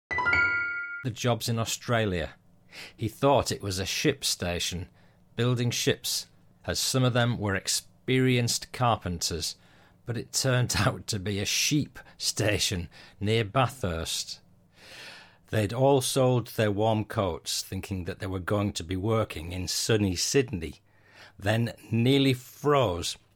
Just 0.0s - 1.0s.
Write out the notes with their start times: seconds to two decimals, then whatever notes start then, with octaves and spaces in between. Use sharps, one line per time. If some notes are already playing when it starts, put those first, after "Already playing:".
0.11 B6
0.18 B5
0.26 F6
0.33 C#7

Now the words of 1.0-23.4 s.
the jobs in Australia. He thought it was a ship station, building ships, as some of them were experienced carpenters, but it turned out to be a sheep station near Bathurst. They'd all sold their warm coats, thinking that they were going to be working in sunny Sydney, then nearly froze